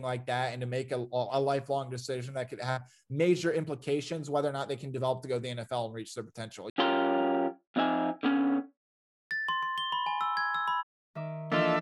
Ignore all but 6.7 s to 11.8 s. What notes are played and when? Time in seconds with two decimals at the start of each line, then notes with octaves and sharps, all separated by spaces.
6.78 F#2 C#4 F4 G4 A#4 C6
7.76 F2 C4 D#4 E5 G#5
8.23 D3 B3 C#4
9.31 A6
9.49 C6
9.63 C6
9.78 G7
9.92 B5
10.06 G#5
10.21 E6
10.37 G#6
10.55 E6
10.68 B5
11.15 D#3 E5 D6
11.52 E3 F3 A#3 D4 F4 A4 D#5 E5